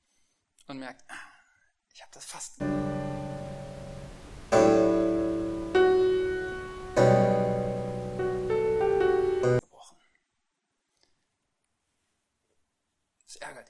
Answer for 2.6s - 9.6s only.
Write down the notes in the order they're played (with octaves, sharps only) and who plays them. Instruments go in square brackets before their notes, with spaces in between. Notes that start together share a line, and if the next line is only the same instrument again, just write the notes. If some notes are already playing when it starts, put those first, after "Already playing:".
Already playing: [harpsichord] F#2 C#3 G3 [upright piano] D4
[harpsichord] A2 F#3 A3 D4 G4 [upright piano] E4
[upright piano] F#4
[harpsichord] B1 B2 G3 C#4
[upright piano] F#4
A4
G4
F#4
[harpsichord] B2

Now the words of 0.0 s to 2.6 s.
und merkt, ah, ich habe das Fasten